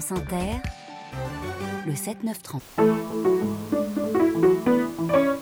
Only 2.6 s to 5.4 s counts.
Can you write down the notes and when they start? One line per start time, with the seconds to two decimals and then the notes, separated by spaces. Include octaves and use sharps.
2.78 E3 A3 A4
3.10 A3
3.25 F#3 F#4
3.42 G#2
3.72 D4
3.96 D4
4.04 A3
4.15 F#4
4.20 E4
4.35 E3
4.43 F#3 F#4
4.66 B3 D4 B4
4.98 E3
5.09 D5
5.14 C#4 C#5